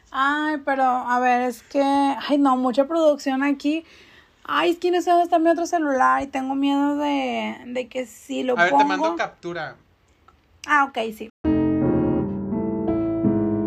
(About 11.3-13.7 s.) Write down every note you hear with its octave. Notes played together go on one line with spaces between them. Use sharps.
F1 D#4
D#2 C#3 F3
G2
E3 A3
A1 E4
G#2 E3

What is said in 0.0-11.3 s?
Ay, pero a ver, es que, ay, no, mucha producción aquí. Ay, es que no sé dónde está mi otro celular y tengo miedo de, de que si lo A ver, pongo. te mando captura. Ah, ok, sí.